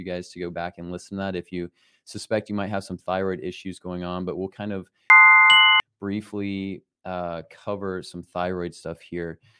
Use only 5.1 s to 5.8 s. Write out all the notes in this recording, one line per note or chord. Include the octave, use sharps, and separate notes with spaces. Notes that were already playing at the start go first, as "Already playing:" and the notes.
Already playing: A5 C6 D#6 F#6 C7
F#7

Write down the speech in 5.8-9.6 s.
briefly uh, cover some thyroid stuff here